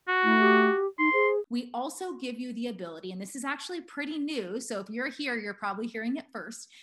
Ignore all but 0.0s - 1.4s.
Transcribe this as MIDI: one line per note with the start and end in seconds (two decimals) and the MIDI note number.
0.08 0.81 66
0.24 0.69 57
0.24 0.38 64
0.39 0.86 67
0.99 1.09 63
0.99 1.28 84
1.13 1.38 68
1.13 1.35 72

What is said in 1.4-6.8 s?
We also give you the ability, and this is actually pretty new. So, if you're here, you're probably hearing it first.